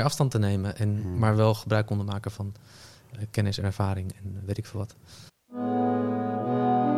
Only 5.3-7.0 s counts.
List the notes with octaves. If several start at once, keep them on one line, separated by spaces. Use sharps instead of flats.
A2 G#3 B3
B2 G#3 B3
D4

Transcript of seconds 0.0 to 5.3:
afstand te nemen. En, Hmm. Maar wel gebruik konden maken van eh, kennis en ervaring en weet ik veel wat.